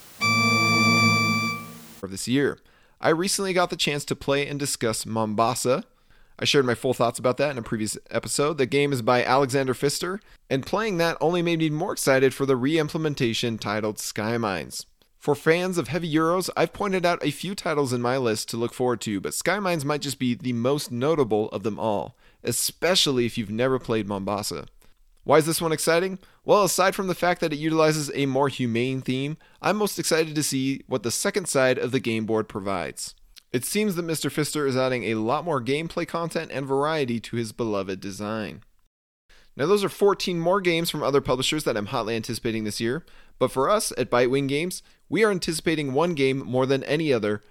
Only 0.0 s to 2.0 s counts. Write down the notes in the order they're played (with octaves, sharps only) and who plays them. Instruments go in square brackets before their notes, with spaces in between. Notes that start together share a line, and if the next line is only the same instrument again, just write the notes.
[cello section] A2 E3 A#3 [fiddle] D6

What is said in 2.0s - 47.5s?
of this year. I recently got the chance to play and discuss Mombasa. I shared my full thoughts about that in a previous episode. The game is by Alexander Pfister, and playing that only made me more excited for the re implementation titled Sky Mines. For fans of heavy Euros, I've pointed out a few titles in my list to look forward to, but Sky Mines might just be the most notable of them all, especially if you've never played Mombasa. Why is this one exciting? Well, aside from the fact that it utilizes a more humane theme, I'm most excited to see what the second side of the game board provides. It seems that Mr. Pfister is adding a lot more gameplay content and variety to his beloved design. Now, those are 14 more games from other publishers that I'm hotly anticipating this year, but for us at Bitewing Games, we are anticipating one game more than any other